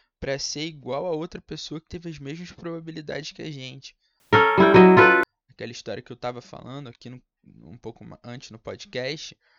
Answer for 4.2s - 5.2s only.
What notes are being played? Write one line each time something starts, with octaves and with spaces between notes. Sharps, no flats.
C#4 A4 A#4
G3 E4 G5
F#3 E4 D#5
F4 A4 B4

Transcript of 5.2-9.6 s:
Aquela história que eu estava falando aqui no, um pouco antes no podcast